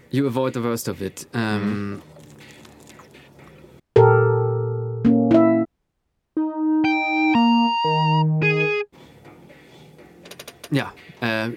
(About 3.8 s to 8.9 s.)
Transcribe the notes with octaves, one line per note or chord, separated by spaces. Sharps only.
A#2 G4 A4 A#4
A#3 C#4
E4 E5
D#4
G5
A#3 A#5
D#3
G#4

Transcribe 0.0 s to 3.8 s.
you avoid the worst of it. Ähm,